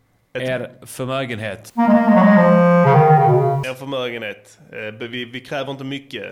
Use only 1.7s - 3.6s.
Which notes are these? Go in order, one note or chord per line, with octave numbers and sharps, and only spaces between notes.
A#3
G#3
A#3
G#3
F#3
G#3
F3
C#3
D#3
D#3
C#3
B2
C#3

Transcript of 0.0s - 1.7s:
er förmögenhet.